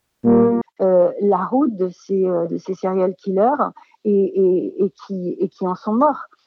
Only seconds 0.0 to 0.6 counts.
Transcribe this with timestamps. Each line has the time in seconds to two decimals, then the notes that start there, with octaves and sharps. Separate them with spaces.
0.23 A#2 G3 A#3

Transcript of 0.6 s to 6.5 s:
euh, la route de ces, euh, de serial killers et, qui, et qui en sont morts.